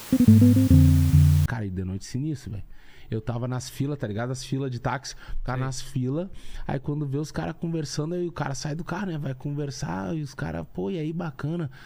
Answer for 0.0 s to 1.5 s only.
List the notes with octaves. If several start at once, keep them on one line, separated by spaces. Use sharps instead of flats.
C4
B3
G#2 A3
B3
C4
F2 D3 C4
F2 D3